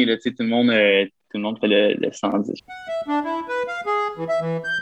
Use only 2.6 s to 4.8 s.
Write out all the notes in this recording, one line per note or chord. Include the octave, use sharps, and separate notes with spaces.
F#5
E5
D4
E4
B4
F5
G#4
E3
E5
E3
G6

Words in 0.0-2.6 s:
Là, tout, le monde, euh, tout le monde fait le, le 110.